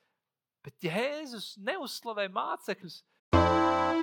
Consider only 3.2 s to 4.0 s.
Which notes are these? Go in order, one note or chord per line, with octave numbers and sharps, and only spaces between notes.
F2 C4 D4 E4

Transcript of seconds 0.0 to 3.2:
Bet Jēzus neuzslavē mācekļus,